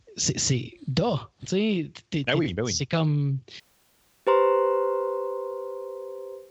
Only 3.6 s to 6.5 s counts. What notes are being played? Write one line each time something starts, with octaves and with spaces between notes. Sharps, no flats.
G4 B4 C5 A#5 C6